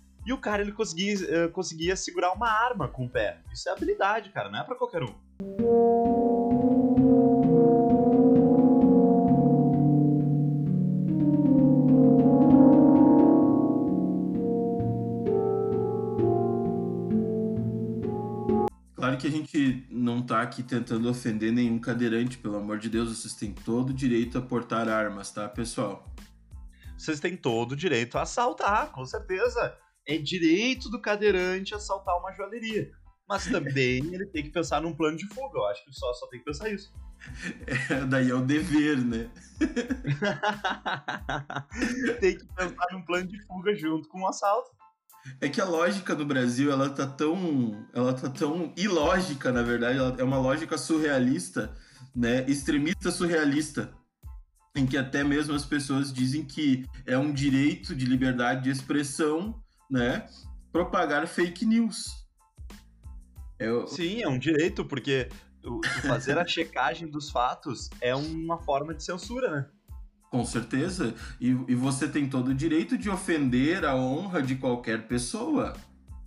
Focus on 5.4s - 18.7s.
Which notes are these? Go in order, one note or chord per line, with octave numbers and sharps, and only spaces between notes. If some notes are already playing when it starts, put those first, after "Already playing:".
Already playing: G3
A#3
G3 B3 C#4
C#3 B3
C4
B3
C#3 A#3 C4
E3 A#3
G3 B3
A#3 C4
E3 B3 C#4
A#3 C4
F#3 A#3 C4
D3 B3
D3
D3
F#3
D3 D#4
D4
C#4
C4
D3 B3
A#3 C4
A3
B3 C#4
D#4
A#3 C4 D4
C#4 D#4
A#3 D4 E4
E4 F#4
A#2
F#3
A#3
A#2
A#2 G4 A4
A#2 F#4 G#4
A#2 F4 G4
F3
A3
A#2
A#2 F#4 G#4
A3 F#4 G#4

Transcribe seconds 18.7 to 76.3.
Claro que a gente não tá aqui tentando ofender nenhum cadeirante, pelo amor de Deus, vocês têm todo o direito a portar armas, tá, pessoal? Vocês têm todo o direito a assaltar, com certeza. É direito do cadeirante assaltar uma joalheria. Mas também ele tem que pensar num plano de fuga. Eu acho que só, só tem que pensar isso. É, daí é o dever, né? tem que pensar num plano de fuga junto com o assalto. É que a lógica no Brasil, ela tá tão, ela tá tão ilógica, na verdade, ela é uma lógica surrealista, né? Extremista surrealista, em que até mesmo as pessoas dizem que é um direito de liberdade de expressão, né? Propagar fake news. Eu... Sim, é um direito, porque fazer a checagem dos fatos é uma forma de censura, né? Com certeza. E, e você tem todo o direito de ofender a honra de qualquer pessoa.